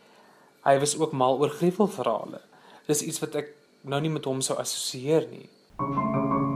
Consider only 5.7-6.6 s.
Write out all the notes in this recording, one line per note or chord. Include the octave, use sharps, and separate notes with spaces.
C#3 C#6
A3 C6
C#3 D6
C#3 C#6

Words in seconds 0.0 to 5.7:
Hy was ook mal oor gruwelverhale. Dis iets wat ek nou nie met hom sou assosieer nie,